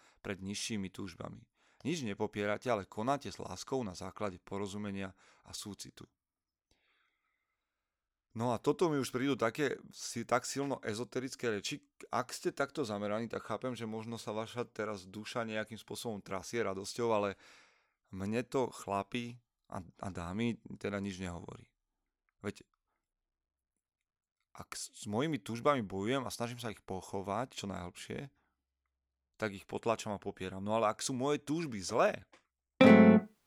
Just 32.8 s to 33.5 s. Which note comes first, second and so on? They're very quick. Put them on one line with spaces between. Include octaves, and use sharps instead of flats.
C4 G#2 A3 F#3